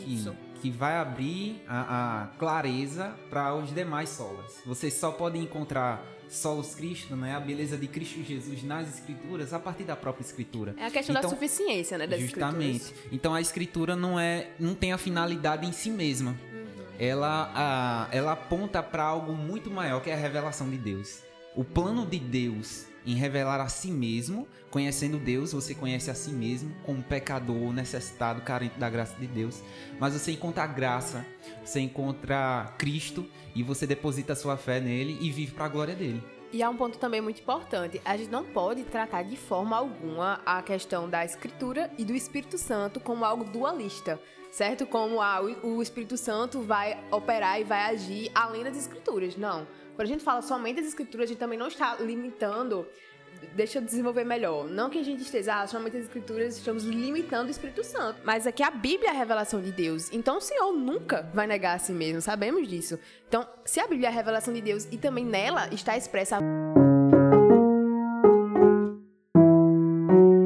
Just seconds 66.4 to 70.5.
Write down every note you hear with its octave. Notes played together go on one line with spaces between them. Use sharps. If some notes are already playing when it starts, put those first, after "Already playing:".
Already playing: D#3 D#4
C#3 C#4
C#3 C#4
G#3 G#4
A#3 A#4
G#3 G#4
F#4
G#3 G#4
E3 E4
F#3 F#4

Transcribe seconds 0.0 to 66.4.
Que, que vai abrir a, a clareza para os demais solas. Você só pode encontrar solos Cristo, né? A beleza de Cristo Jesus nas escrituras a partir da própria escritura. É a questão então, da suficiência, né, das justamente. escrituras. Então a escritura não é não tem a finalidade em si mesma. Uhum. Ela a, ela aponta para algo muito maior que é a revelação de Deus. O plano de Deus em revelar a si mesmo, conhecendo Deus, você conhece a si mesmo como pecador, necessitado, carente da graça de Deus, mas você encontra a graça, você encontra Cristo e você deposita sua fé nele e vive para a glória dele. E há um ponto também muito importante: a gente não pode tratar de forma alguma a questão da Escritura e do Espírito Santo como algo dualista, certo? Como ah, o Espírito Santo vai operar e vai agir além das Escrituras. Não. Quando a gente fala somente das Escrituras, a gente também não está limitando deixa eu desenvolver melhor. Não que a gente esteja, ah, somente as escrituras, estamos limitando o Espírito Santo. Mas aqui a Bíblia é a revelação de Deus. Então o Senhor nunca vai negar a si mesmo, sabemos disso. Então, se a Bíblia é a revelação de Deus e também nela está expressa a